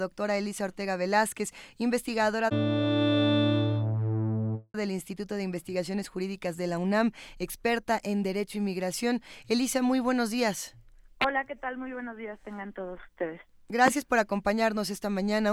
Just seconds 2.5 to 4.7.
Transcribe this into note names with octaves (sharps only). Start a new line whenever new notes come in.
A2 D4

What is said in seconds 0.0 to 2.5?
doctora Elisa Ortega Velázquez, investigadora